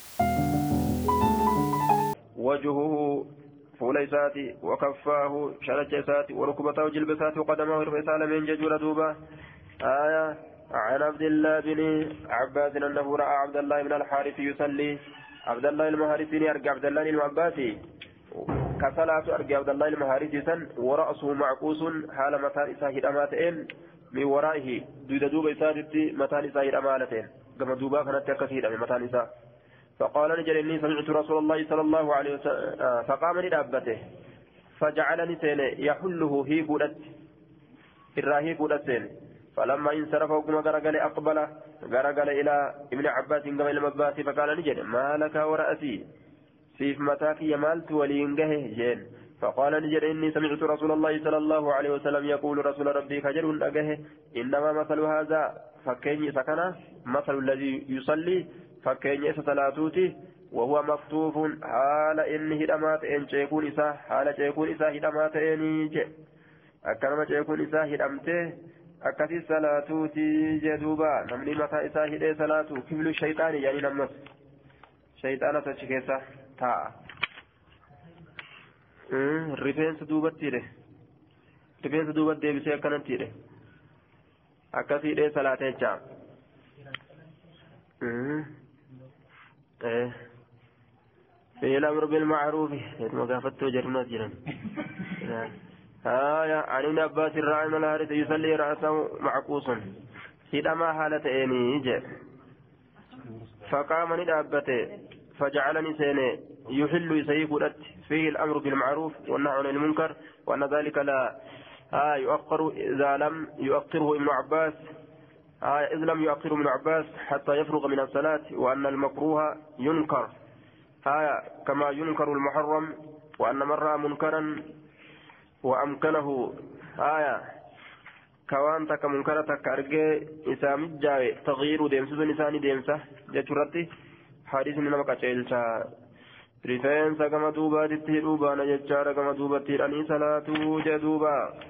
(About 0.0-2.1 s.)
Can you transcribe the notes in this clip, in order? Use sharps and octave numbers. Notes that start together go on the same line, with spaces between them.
E1 F5
D3
D3
E1
E1
G#3 B5
D2 A5
G#3 A5
B5
D3
D3 B5
A5
G#3 G#5
A5